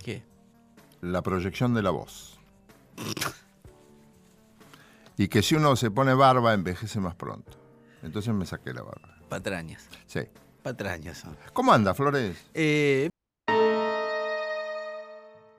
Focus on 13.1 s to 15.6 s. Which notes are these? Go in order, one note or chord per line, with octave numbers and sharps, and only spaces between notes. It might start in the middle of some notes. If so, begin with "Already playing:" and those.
A3 D#5 A#5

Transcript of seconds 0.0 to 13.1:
¿Qué? la proyección de la voz. Y que si uno se pone barba envejece más pronto. Entonces me saqué la barba. Patrañas. Sí. Patrañas son. ¿Cómo anda, Flores? Eh,